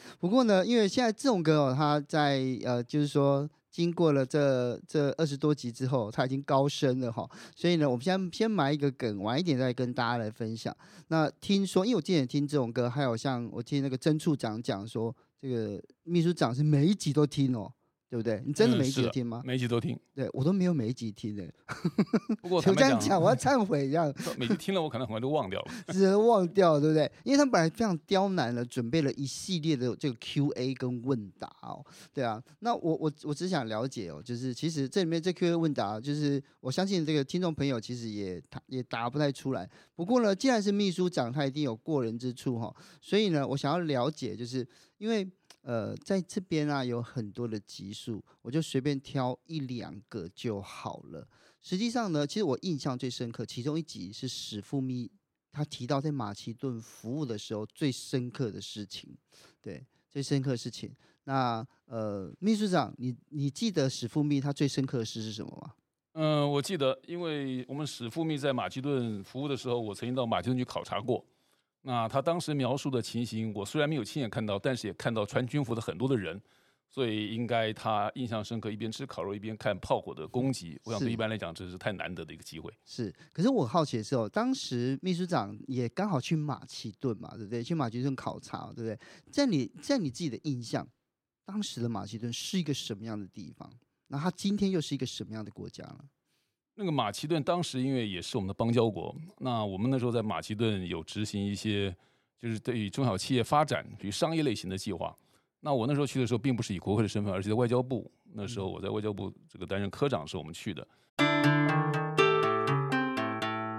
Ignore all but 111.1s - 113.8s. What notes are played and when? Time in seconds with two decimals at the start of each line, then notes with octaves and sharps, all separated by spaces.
111.19 D3 D4 E4
111.44 D3
111.69 D#3
111.94 D#3
112.17 A2 G4 A4
112.43 A2
112.67 C#3
112.92 C4
113.17 A2
113.42 A2